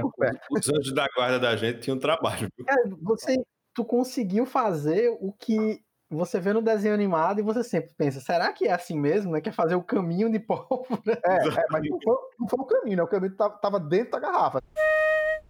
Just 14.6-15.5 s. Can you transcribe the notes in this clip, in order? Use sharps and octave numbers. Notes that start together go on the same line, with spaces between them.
D#5